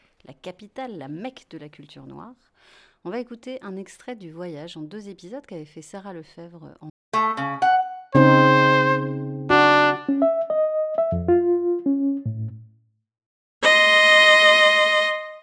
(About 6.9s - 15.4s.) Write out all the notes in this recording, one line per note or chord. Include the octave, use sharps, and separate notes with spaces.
A3
C#3
F#5
C#3 C4 D#4 C5
D4 F#4
C#4
E5
D#5
E5
F2
F4
C#4
A2
D#5 C6